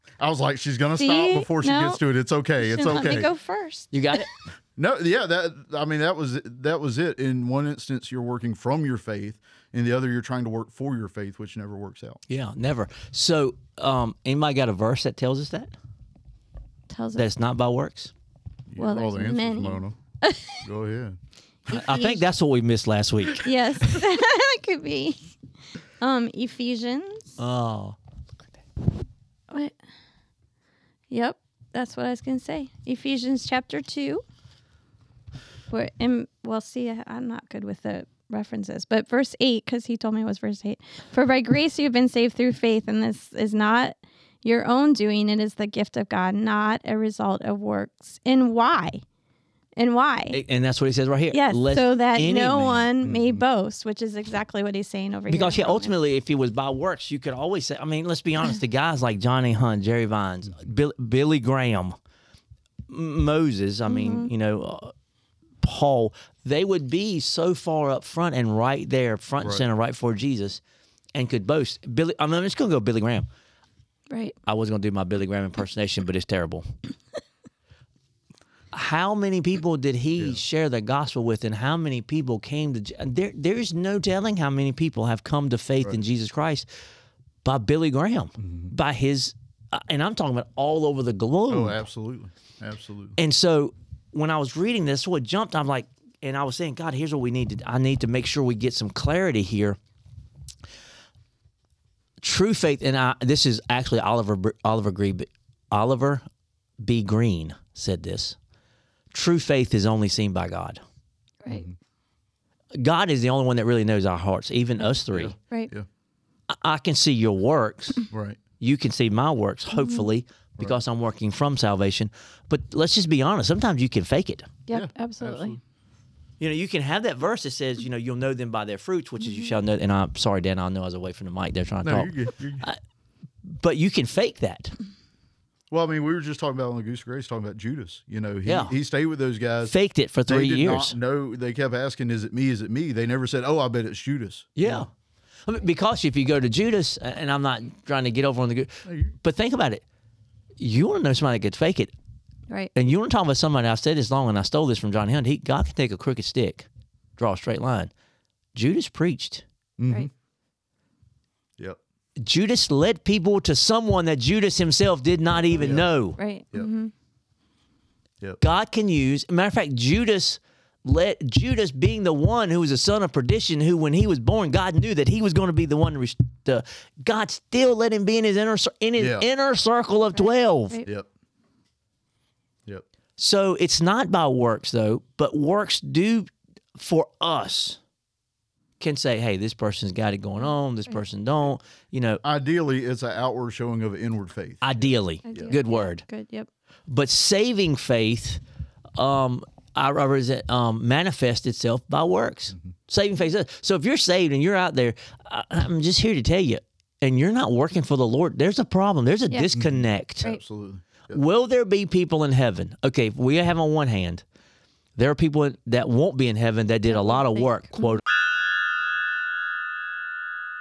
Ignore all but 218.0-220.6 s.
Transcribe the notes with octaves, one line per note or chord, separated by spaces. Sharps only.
D#6 F6 F#6 G#6 A6 E7